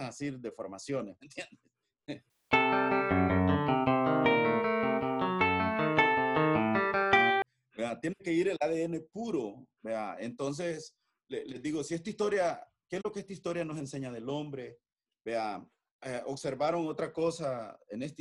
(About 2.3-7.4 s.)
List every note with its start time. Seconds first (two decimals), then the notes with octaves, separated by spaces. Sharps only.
2.53 C3 A4
2.72 G3
2.91 G3
3.11 F#2
3.30 F#2
3.49 D3
3.68 C3
3.87 C3
4.06 D#3
4.25 A#2 A#4
4.45 A3
4.64 A3
4.83 C3
5.02 C3
5.21 F#3
5.41 F#2 A4
5.60 A3
5.79 D#3
5.98 C3 A4
6.17 C3
6.36 D#3
6.55 A2
6.75 G3
6.94 G3
7.13 A#2 G4